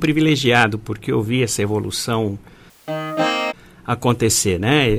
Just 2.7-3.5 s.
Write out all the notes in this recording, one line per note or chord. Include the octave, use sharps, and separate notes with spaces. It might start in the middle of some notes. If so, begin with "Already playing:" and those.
D#3
A#3 C4 D#4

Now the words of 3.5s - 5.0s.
acontecer, né?